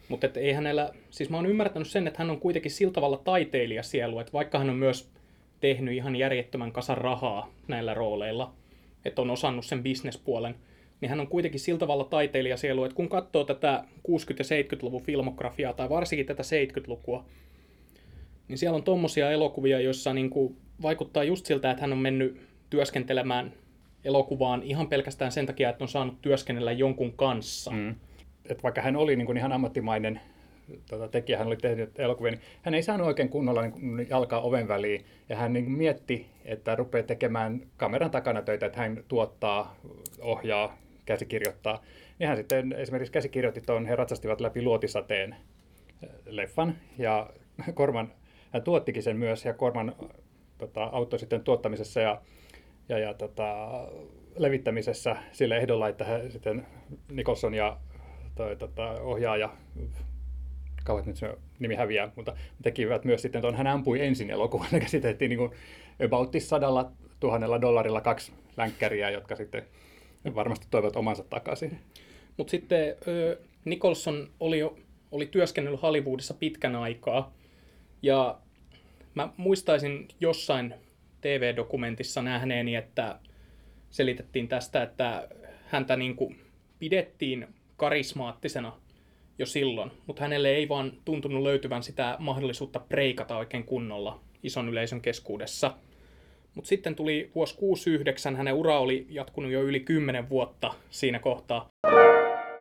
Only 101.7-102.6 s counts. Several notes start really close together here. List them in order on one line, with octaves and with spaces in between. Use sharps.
D#5 D5 A#4 F#5 F5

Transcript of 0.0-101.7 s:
Mutta ei hänellä, siis mä oon ymmärtänyt sen, että hän on kuitenkin sillä tavalla taiteilija sielu, että vaikka hän on myös tehnyt ihan järjettömän kasan rahaa näillä rooleilla, että on osannut sen bisnespuolen, niin hän on kuitenkin sillä tavalla taiteilija sielu, että kun katsoo tätä 60- ja 70-luvun filmografiaa tai varsinkin tätä 70-lukua, niin siellä on tommosia elokuvia, joissa niin kuin vaikuttaa just siltä, että hän on mennyt työskentelemään elokuvaan ihan pelkästään sen takia, että on saanut työskennellä jonkun kanssa. Mm. Et vaikka hän oli niin kuin ihan ammattimainen tota, tekijä, hän oli tehnyt elokuvia, niin hän ei saanut oikein kunnolla niin jalkaa oven väliin. Ja hän niin mietti, että rupeaa tekemään kameran takana töitä, että hän tuottaa, ohjaa, käsikirjoittaa. Niin hän sitten esimerkiksi käsikirjoitti tuon He ratsastivat läpi luotisateen eh, leffan. Ja Korman, hän tuottikin sen myös, ja Korman tota, auttoi sitten tuottamisessa ja, ja, ja tota, levittämisessä sillä ehdolla, että hän sitten Nicholson ja toi, tota, ohjaaja kauan nyt se nimi häviää, mutta tekivät myös sitten tuon, hän ampui ensin elokuvan, ja käsiteltiin niin about sadalla tuhannella dollarilla kaksi länkkäriä, jotka sitten varmasti toivat omansa takaisin. Mutta sitten Nicholson oli, oli työskennellyt Hollywoodissa pitkän aikaa, ja mä muistaisin jossain TV-dokumentissa nähneeni, että selitettiin tästä, että häntä niin kuin pidettiin karismaattisena jo silloin, mutta hänelle ei vaan tuntunut löytyvän sitä mahdollisuutta preikata oikein kunnolla ison yleisön keskuudessa. Mutta sitten tuli vuosi 69, hänen ura oli jatkunut jo yli 10 vuotta siinä kohtaa,